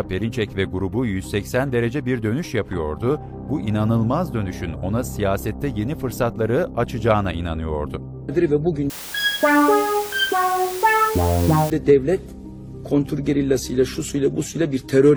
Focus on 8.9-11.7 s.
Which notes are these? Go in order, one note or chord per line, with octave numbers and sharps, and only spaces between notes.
G#6
D4
G#4
G6
F#4
A4
F2
D#3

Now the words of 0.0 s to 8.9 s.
Perinçek ve grubu 180 derece bir dönüş yapıyordu. Bu inanılmaz dönüşün ona siyasette yeni fırsatları açacağına inanıyordu. Ve bugün